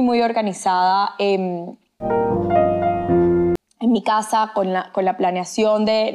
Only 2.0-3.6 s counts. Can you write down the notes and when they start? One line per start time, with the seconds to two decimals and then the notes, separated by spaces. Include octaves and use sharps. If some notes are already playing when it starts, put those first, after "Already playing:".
Already playing: C2 A#2 G3 D#5 G5
2.10 A#4
2.30 G2 F3
2.50 F5
2.55 D#5
2.82 F5
3.08 F2 F3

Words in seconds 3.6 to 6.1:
en mi casa con la, con la planeación de,